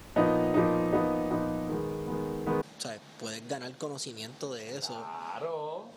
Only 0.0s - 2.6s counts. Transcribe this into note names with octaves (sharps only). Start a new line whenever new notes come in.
A#2 F3 B3 D#4
A#2 F3 B3 D#4
A#2 F3 B3 D#4
A#2 F3 B3 D#4
D#3 G#3 B3
D#3 G#3 B3
D#3 G#3 B3